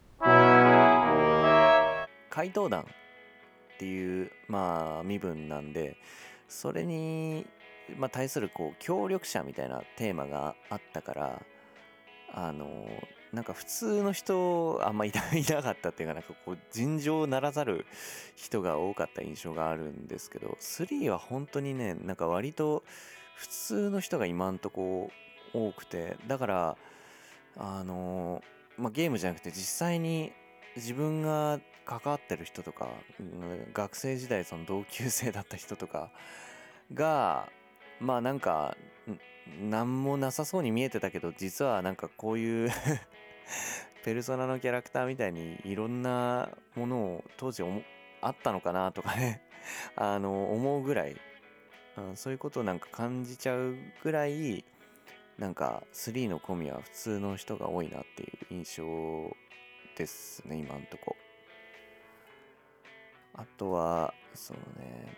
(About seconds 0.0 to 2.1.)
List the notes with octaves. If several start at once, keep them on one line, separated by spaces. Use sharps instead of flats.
B2 F#3 C#4 E4
E4 G#4
D#2 D#3 A#3
C#5 E5